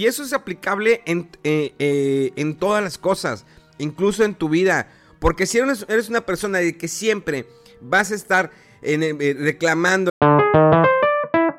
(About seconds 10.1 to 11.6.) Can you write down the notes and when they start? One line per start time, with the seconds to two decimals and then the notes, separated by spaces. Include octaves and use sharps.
10.22 D3
10.39 G#4
10.54 D#3
10.72 E3
10.84 C5
11.03 D5
11.34 E4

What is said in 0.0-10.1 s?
eso es aplicable en, eh, eh, en todas las cosas. Incluso en tu vida. Porque si eres, una persona de que siempre vas a estar eh, reclamando